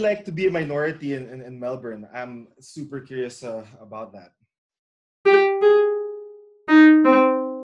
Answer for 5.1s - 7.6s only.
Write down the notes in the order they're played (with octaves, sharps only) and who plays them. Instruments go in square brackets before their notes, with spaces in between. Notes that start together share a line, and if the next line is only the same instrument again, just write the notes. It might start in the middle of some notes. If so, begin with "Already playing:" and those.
[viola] G4
G#4
D#4
C4